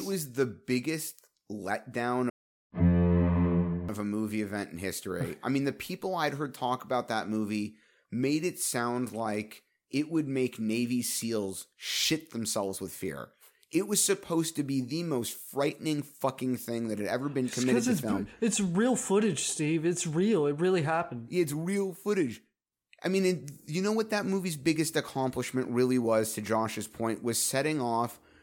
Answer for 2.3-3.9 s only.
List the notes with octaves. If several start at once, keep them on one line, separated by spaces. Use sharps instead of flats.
F2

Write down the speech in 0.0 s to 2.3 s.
was the biggest letdown